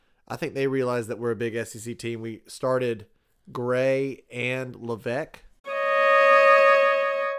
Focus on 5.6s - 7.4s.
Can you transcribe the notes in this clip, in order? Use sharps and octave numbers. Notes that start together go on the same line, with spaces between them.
C#5 D#5